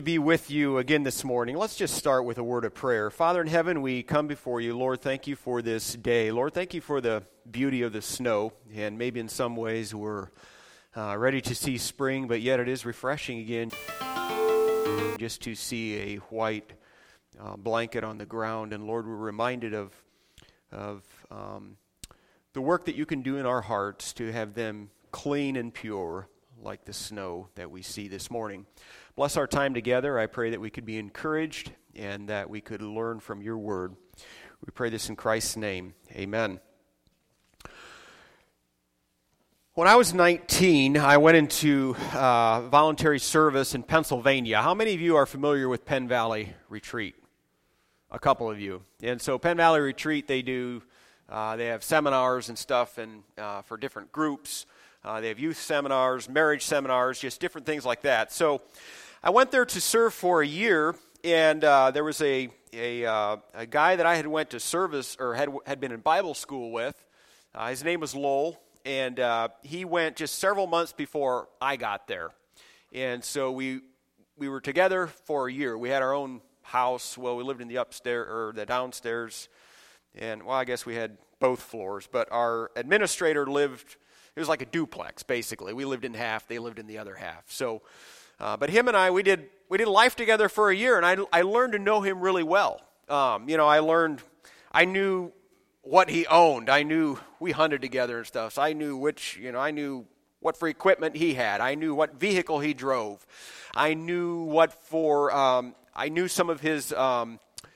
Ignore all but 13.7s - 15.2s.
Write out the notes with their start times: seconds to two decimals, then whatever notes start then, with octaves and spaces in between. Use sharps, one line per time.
13.72 D5
13.88 E5
14.01 C4
14.16 F4
14.29 A3
14.48 E5
14.68 E5
14.85 G#2
14.98 A#3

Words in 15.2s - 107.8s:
just to see a white uh, blanket on the ground. And Lord, we're reminded of, of um, the work that you can do in our hearts to have them clean and pure like the snow that we see this morning. Bless our time together. I pray that we could be encouraged and that we could learn from your word. We pray this in Christ's name. Amen. When I was 19, I went into uh, voluntary service in Pennsylvania. How many of you are familiar with Penn Valley Retreat? A couple of you. And so, Penn Valley Retreat, they do uh, they have seminars and stuff and, uh, for different groups. Uh, they have youth seminars, marriage seminars, just different things like that. So I went there to serve for a year, and uh, there was a, a, uh, a, guy that I had went to service or had, had been in Bible school with. Uh, his name was Lowell, and he went just several months before I got there. And so we, we were together for a year. We had our own house. Well, we lived in the upstairs or the downstairs and well, I guess we had both floors, but our administrator lived. It was like a duplex, basically. We lived in half; they lived in the other half. So, uh, but him and I, we did we did life together for a year, and I I learned to know him really well. Um, you know, I learned, I knew what he owned. I knew we hunted together and stuff. So I knew which, you know, I knew what for equipment he had. I knew what vehicle he drove. I knew what for. Um, I knew some of his. Um,